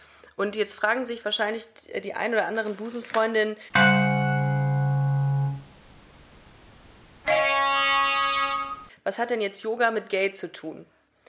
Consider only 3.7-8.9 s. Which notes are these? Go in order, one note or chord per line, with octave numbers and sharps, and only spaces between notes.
C#3 G3 C5 F#5
C#4 D#5 F5 G#5
D#6